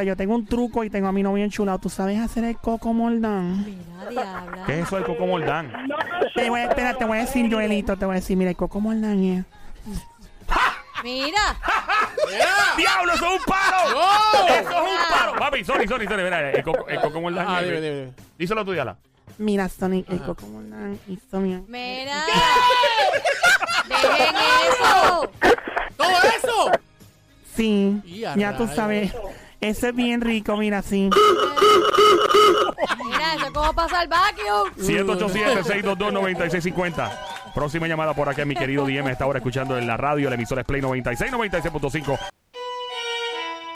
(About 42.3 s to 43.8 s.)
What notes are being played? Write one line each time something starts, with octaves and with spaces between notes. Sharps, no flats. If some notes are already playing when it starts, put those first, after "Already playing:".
B4
A#4 F#5
E4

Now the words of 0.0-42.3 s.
Yo tengo un truco y tengo a mi novio enchulado. ¿Tú sabes hacer el coco moldán? Mira, diabla. ¿Qué es eso del Coco Moldán? Te voy a, espera, te voy a decir, Joelito, te voy a decir, mira, el coco moldán es... Mira, ¡Diablo, eso es un paro! ¡No! ¡Eso es un paro! Papi, sorry, sorry, sorry. Mira, el Coco, el coco Moldán. Ah, dime, dime. Díselo tú, Diala. Mira, Sonic, el coco moldán hizo mi... mira. Dejen eso. Sí, ya tú sabes. Ese es bien rico, mira, sí. Mira, eso es como pasa el vacuum. 787-622-9650. Próxima llamada por aquí, mi querido DM. Está ahora escuchando en la radio, la emisora es Play 96, 96.5.